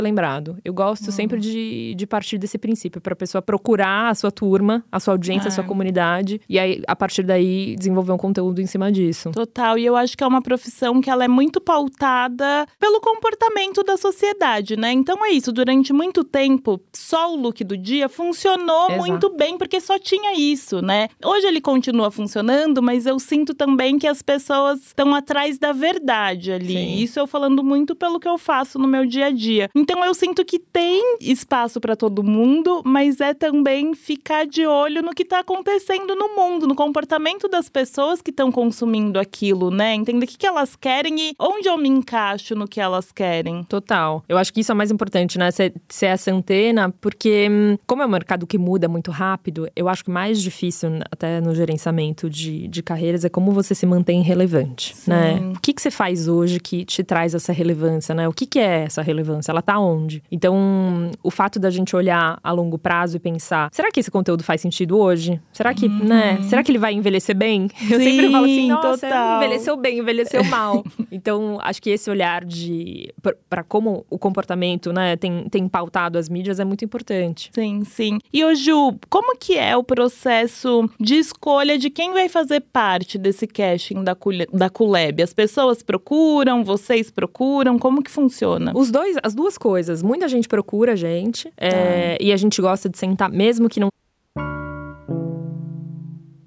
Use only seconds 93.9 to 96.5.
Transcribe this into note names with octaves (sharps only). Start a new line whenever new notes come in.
D2 D4 B5 C#6 F6
C#3 E3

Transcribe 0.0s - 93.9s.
lembrado. Eu gosto uhum. sempre de, de partir desse princípio, para a pessoa procurar a sua turma, a sua audiência, é. a sua é. comunidade, e aí, a partir daí, desenvolver um conteúdo em cima disso. Total, e eu acho que é uma profissão que ela é muito pautada pelo comportamento da sociedade, né? Então é isso, durante muito tempo, só o look do dia funcionou Exato. muito bem, porque só tinha isso, né? Hoje ele continua funcionando, mas eu sinto também que as pessoas estão atrás da verdade ali. Sim. Isso eu falando muito pelo que eu faço no meu dia a dia. Então eu sinto que tem espaço para todo mundo, mas é também ficar de olho no que está acontecendo no mundo, no comportamento das pessoas que estão consumindo aquilo, né? Entender o que, que elas querem e onde eu me encaixo no que elas querem. Total. Eu acho que isso é mais importante, né? Ser, ser essa antena, porque hum, como é um mercado que muda muito rápido, eu acho que mais difícil, até no gerenciamento de, de carreiras, é como você se mantém relevante, Sim. né? O que, que você faz hoje que te traz essa relevância, né? O que, que é essa relevância? Ela tá onde? Então, o fato da gente olhar a longo prazo e pensar, será que esse conteúdo faz sentido hoje? Será que, uhum. né? Será que ele vai envelhecer bem? Eu Sim, sempre falo assim, nossa, total. envelheceu bem, envelheceu mal. então, acho que esse olhar de para como o comportamento, né, tem, tem pautado as mídias é muito importante. Sim, sim. E Ju, como que é o processo de escolha de quem vai fazer parte desse casting da, da Culeb? As pessoas procuram, vocês procuram, como que funciona? Os dois, as duas coisas. Muita gente procura a gente é, e a gente gosta de sentar, mesmo que não